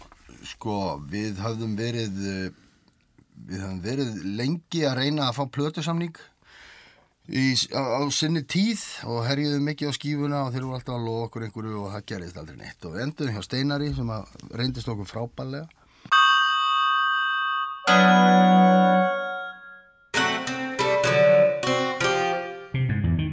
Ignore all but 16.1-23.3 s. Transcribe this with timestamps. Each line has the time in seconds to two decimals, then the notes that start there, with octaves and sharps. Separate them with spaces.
16.12 C#6 D#6 G6 F#7
17.87 F#3 B3 D4 E4 C#5 F#5 F6 G#6
20.14 F#3 A3 C4 F#5
20.47 C4
20.79 G3 A3
21.04 D3 F3 F#3
21.63 C4 F#4
22.01 F3 G4
22.74 C3
22.89 G#2
23.04 E2
23.18 D#3